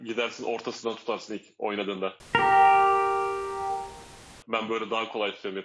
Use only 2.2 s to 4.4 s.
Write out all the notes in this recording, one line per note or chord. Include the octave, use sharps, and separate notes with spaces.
G4 A#4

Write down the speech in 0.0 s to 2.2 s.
Gidersin ortasından tutarsın ilk oynadığında.